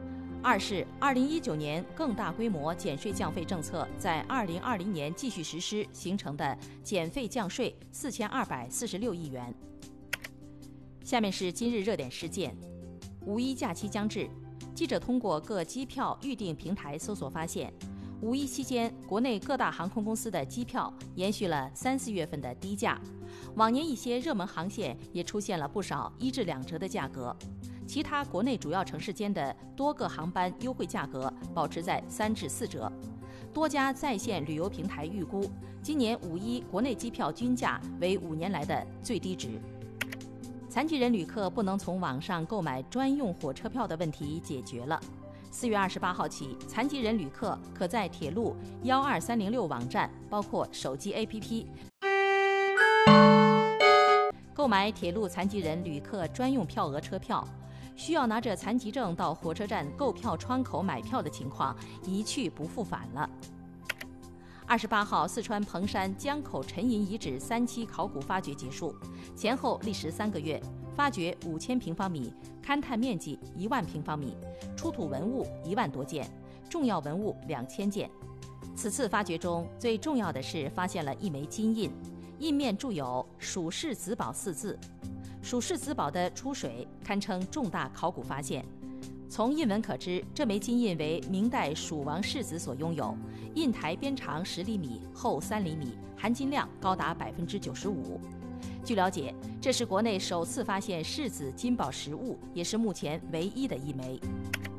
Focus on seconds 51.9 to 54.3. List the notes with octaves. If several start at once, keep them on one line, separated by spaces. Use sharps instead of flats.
G4
A4 F#6 G#6
D#3 G#3 D5
G#4 D5 F#5 C#7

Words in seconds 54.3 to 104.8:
购买铁路残疾人旅客专用票额车票。需要拿着残疾证到火车站购票窗口买票的情况一去不复返了。二十八号，四川彭山江口沉银遗址三期考古发掘结束，前后历时三个月。发掘五千平方米，勘探面积一万平方米，出土文物一万多件，重要文物两千件。此次发掘中最重要的是发现了一枚金印，印面铸有“蜀氏子宝”四字。蜀氏子宝的出水堪称重大考古发现。从印文可知，这枚金印为明代蜀王世子所拥有，印台边长十厘米，厚三厘米，含金量高达百分之九十五。据了解，这是国内首次发现世子金宝实物，也是目前唯一的一枚。